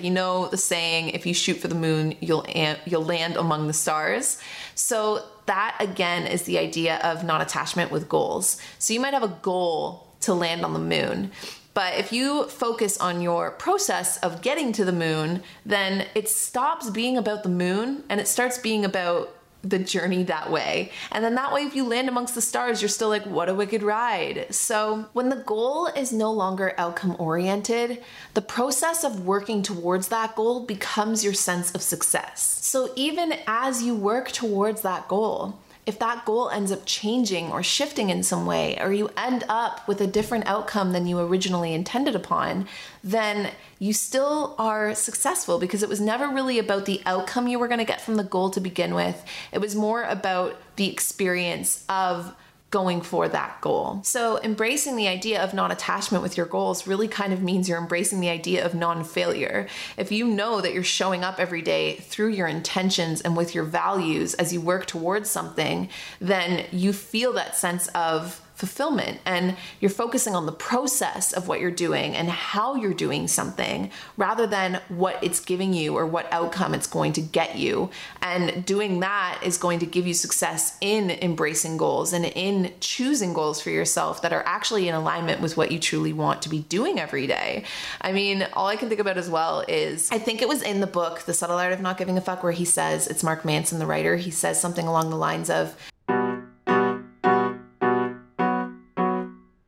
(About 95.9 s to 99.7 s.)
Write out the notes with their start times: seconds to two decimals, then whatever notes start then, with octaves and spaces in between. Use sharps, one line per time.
96.08 B2 G3 B3 F#4
96.67 B2 G3 B3 F#4
97.24 B2 G3 B3 F#4
97.81 B2 G3 B3 F#4
98.39 F#3 B3 F#4
98.97 F#3 B3 F#4